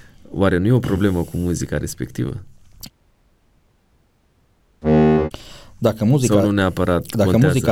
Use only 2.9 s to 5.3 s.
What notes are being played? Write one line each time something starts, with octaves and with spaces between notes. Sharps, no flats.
D#2